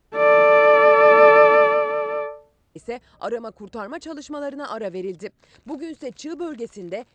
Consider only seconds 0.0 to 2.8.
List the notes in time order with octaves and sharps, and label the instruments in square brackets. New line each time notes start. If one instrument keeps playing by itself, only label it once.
[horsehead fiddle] A4 D5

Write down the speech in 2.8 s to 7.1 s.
ise arama kurtarma çalışmalarına ara verildi. Bugünse çığ bölgesinde